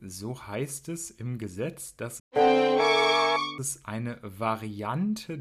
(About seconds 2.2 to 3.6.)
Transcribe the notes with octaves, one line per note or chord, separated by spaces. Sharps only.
D3 B3 C4 A4 G5
A#4 E5 G#5 C#6 D6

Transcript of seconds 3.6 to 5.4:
es eine Variante